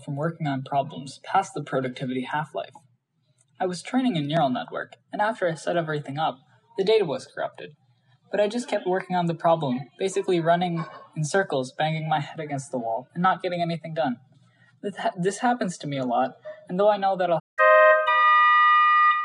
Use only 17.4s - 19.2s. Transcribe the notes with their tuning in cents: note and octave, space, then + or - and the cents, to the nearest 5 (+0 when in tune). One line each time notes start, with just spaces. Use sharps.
C5 +0 D#5 +0
B5 -30 D#6 -40